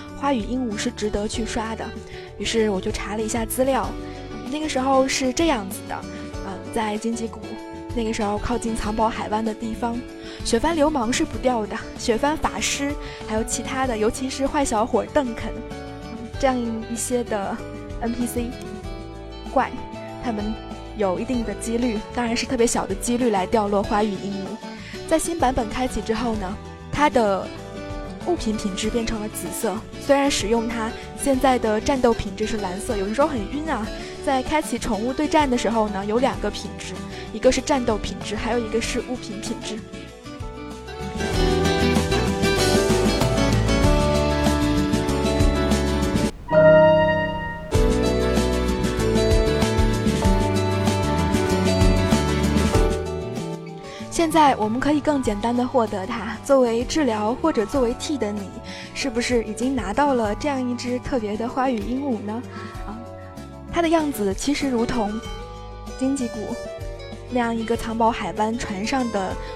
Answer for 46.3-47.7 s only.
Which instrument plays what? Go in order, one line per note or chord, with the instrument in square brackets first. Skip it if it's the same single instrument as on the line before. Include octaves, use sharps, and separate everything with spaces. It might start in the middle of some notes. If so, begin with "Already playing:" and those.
[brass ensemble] G2 A#5 [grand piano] E3 D#5 F6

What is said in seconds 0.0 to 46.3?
花语鹦鹉是值得去刷的，于是我就查了一下资料，那个时候是这样子的，嗯，在荆棘谷，那个时候靠近藏宝海湾的地方，雪帆流氓是不掉的，雪帆法师还有其他的，尤其是坏小伙邓肯，这样一些的 NPC 怪，他们有一定的几率，当然是特别小的几率来掉落花语鹦鹉。在新版本开启之后呢，它的物品品质变成了紫色。虽然使用它，现在的战斗品质是蓝色，有的时候很晕啊。在开启宠物对战的时候呢，有两个品质，一个是战斗品质，还有一个是物品品质。